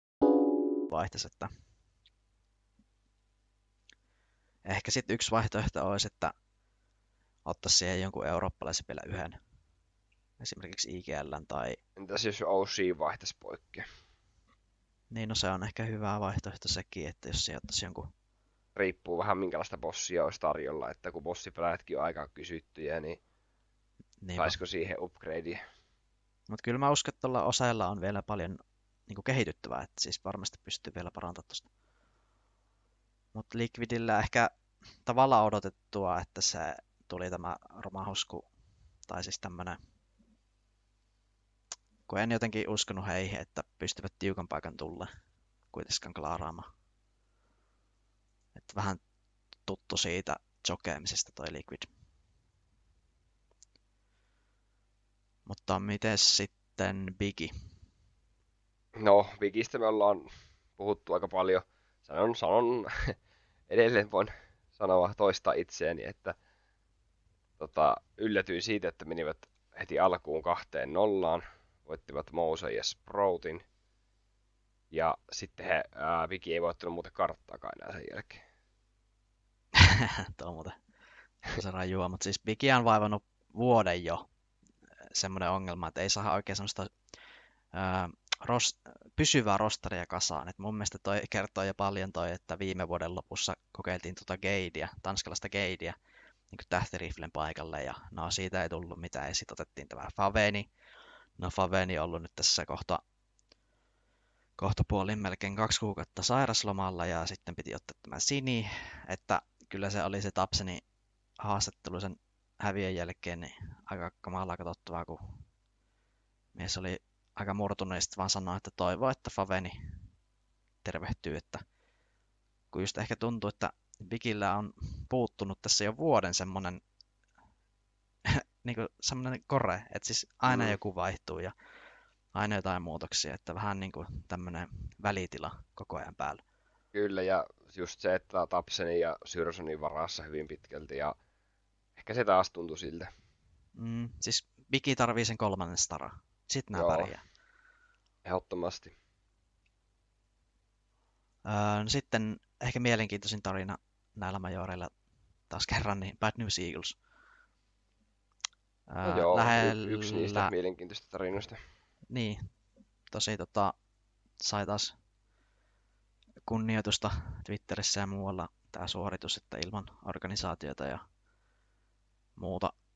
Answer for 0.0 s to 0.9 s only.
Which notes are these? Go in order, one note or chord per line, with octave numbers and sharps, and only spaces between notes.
C#4 D4 F4 F#4 G#4 B4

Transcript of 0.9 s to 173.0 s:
vaihtaisi, että... Ehkä sitten yksi vaihtoehto olisi, että ottaisi siihen jonkun eurooppalaisen vielä yhden. Esimerkiksi IGL tai... Entäs jos OC vaihtaisi poikki? Niin, no se on ehkä hyvä vaihtoehto sekin, että jos se ottaisi jonkun... Riippuu vähän minkälaista bossia olisi tarjolla, että kun bossipeläätkin on aika kysyttyjä, niin niin saisiko siihen upgradea? Mutta kyllä mä uskon, että tuolla osailla on vielä paljon niin kuin kehityttävää, että siis varmasti pystyy vielä parantamaan tuosta. Mutta Liquidillä ehkä tavallaan odotettua, että se tuli tämä romahusku, tai siis tämmöinen kun en jotenkin uskonut heihin, että pystyvät tiukan paikan tulle kuitenkaan klaaraamaan. Että vähän tuttu siitä jokeamisesta toi Liquid. Mutta miten sitten Biggie? No, Bigistä me ollaan puhuttu aika paljon. Sanon, sanon edelleen voin sanoa toista itseäni, että tota, yllätyin siitä, että menivät heti alkuun kahteen nollaan voittivat Mouse ja Sproutin. Ja sitten he, ää, Viki ei voittanut muuten karttaakaan enää sen jälkeen. Tuo on muuten se rajua, mutta siis Viki on vaivannut vuoden jo semmoinen ongelma, että ei saa oikein semmoista ää, ros, pysyvää rostaria kasaan. Et mun mielestä toi kertoo jo paljon toi, että viime vuoden lopussa kokeiltiin tuota Gaidia, tanskalaista Gaidia, niin tähtiriflen paikalle, ja no siitä ei tullut mitään, ja sitten otettiin tämä Faveni, No Faveni on ollut nyt tässä kohta, kohta puolin melkein kaksi kuukautta sairaslomalla ja sitten piti ottaa tämä Sini, että kyllä se oli se Tapseni haastattelu sen häviön jälkeen niin aika kamalaa katsottavaa, kun mies oli aika sitten vaan sanoi, että toivoo, että Faveni tervehtyy, että kun just ehkä tuntuu, että Bigillä on puuttunut tässä jo vuoden semmonen niin semmoinen kore, että siis aina mm. joku vaihtuu ja aina jotain muutoksia, että vähän niin kuin tämmöinen välitila koko ajan päällä. Kyllä, ja just se, että Tapsenin ja Syrsonin varassa hyvin pitkälti, ja ehkä se taas tuntui siltä. Mm, siis Bigi tarvii sen kolmannen stara. Sitten nämä pärjää. Ehdottomasti. Öö, no sitten ehkä mielenkiintoisin tarina näillä majoreilla taas kerran, niin Bad News Eagles. Öö, no joo, lähellä... yksi niistä mielenkiintoista tarinoista. Niin, tosi tota, sai taas kunnioitusta Twitterissä ja muualla tämä suoritus, että ilman organisaatiota ja muuta